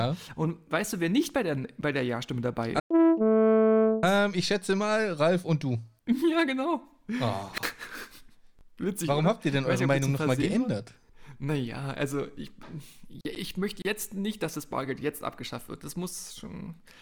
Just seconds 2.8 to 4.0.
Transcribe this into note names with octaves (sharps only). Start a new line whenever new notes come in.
E4
A3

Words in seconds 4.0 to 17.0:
Ähm, ich schätze mal Ralf und du. ja, genau. Oh. Witzig. Warum oder? habt ihr denn eure Meinung nochmal geändert? Naja, also ich, ich möchte jetzt nicht, dass das Bargeld jetzt abgeschafft wird. Das muss schon,